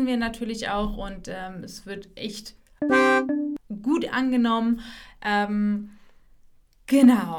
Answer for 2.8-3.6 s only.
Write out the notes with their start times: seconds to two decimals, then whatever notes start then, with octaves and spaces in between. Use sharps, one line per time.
2.82 D4
2.90 C4 G4 C5 G5
3.29 D4